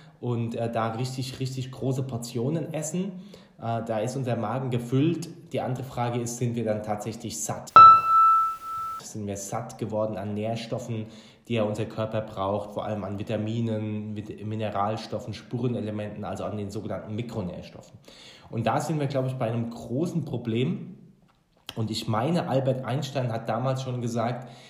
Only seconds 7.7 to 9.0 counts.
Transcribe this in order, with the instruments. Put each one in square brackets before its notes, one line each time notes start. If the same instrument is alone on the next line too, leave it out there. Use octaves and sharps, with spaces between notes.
[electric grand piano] E6